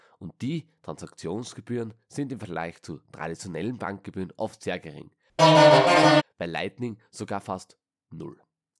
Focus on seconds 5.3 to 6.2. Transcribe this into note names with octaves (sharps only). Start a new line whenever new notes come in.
D#3 D#4
D3 D4
C3 C4
F3 F4
D#3 D#4
D3 D4